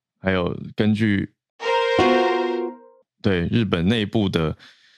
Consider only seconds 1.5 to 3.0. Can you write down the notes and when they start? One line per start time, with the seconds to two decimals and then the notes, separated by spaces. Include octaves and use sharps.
1.62 A#4 C5
1.99 B3 F4 F#4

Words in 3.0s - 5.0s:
对日本内部的